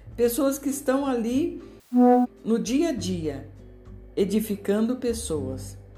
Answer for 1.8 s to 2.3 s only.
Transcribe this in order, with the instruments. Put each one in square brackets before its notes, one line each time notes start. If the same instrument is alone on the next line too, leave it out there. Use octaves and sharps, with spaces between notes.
[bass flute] B3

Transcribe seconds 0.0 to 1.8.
pessoas que estão ali